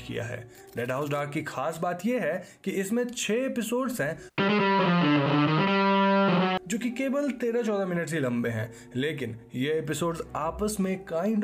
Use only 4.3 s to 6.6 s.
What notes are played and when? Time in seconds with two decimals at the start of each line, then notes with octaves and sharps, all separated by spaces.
4.39 G3
4.49 G#3
4.60 G3
4.79 F#3
4.85 F3
5.01 D3
5.16 C#3
5.26 D#3
5.32 D3
5.47 D#3
5.57 G3
5.68 G3
6.28 F3
6.40 F#3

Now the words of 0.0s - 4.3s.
किया है। डेड हाउस डार्क की खास बात यह है कि इसमें छह एपिसोड्स हैं,